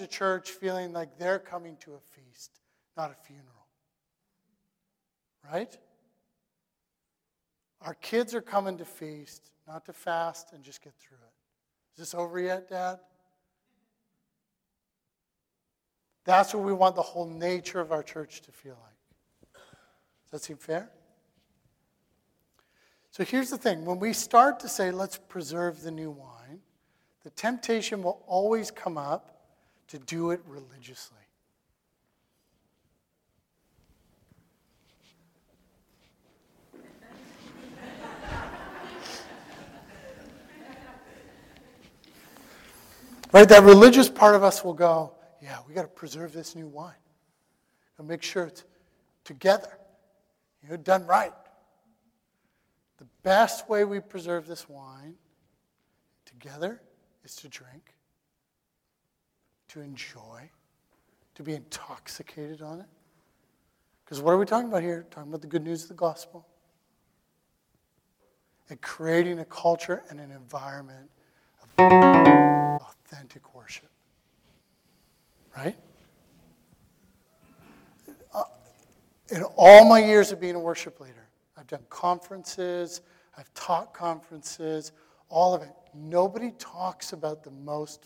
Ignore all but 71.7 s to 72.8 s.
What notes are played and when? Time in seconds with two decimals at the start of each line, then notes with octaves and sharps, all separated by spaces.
71.78 F#3
71.90 F#3
72.02 C#4
72.14 E3
72.25 D3